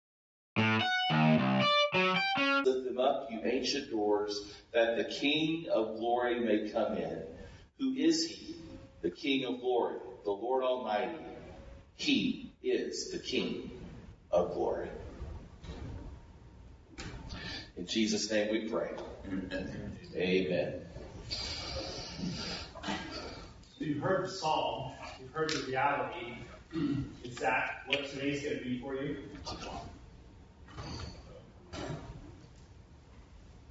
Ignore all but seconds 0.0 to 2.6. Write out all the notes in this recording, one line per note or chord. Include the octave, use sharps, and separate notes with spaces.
A2
F#5
D#2
C2
D5
F#3
G5
C#4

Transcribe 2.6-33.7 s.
Lift them up, you ancient doors, that the King of glory may come in. Who is he? The King of glory, the Lord Almighty. He is the King of glory. In Jesus' name we pray. Amen. So you've heard the psalm, you've heard the reality. Is that what today's going to be for you?